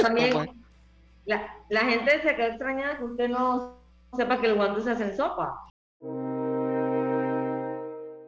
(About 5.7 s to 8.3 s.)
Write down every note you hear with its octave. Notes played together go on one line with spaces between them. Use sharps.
C3 C4 D#4 A#4